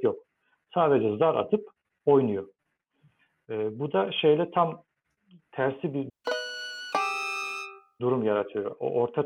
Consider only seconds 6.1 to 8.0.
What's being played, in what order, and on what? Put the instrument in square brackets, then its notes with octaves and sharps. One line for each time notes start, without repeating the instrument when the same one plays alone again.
[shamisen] B4 D#5 [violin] F#6
[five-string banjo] G4 [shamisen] G#4 [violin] D#6 E6